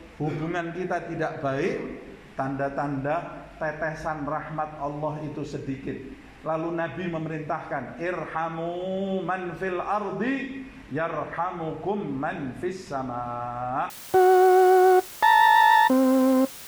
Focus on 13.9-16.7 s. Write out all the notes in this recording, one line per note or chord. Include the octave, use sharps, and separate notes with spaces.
F#4
A5 A#5
C4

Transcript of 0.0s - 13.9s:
hubungan kita tidak baik, tanda-tanda tetesan rahmat Allah itu sedikit. Lalu Nabi memerintahkan, "Irhamu man fil ardi yarhamukum man fis sama."